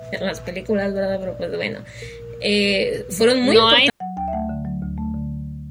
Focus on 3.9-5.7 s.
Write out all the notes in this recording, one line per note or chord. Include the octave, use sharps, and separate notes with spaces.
F#3 F#5
D2 G5
E5
A3 F#5
D3
F#3
D2
A3
D3